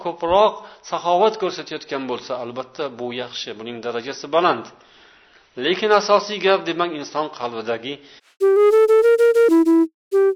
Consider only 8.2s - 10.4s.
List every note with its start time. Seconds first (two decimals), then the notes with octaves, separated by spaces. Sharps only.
8.41 G4
8.56 G#4
8.72 A4
8.88 A4
9.03 A#4
9.18 A#4
9.35 A#4
9.50 E4
9.66 E4
10.12 G4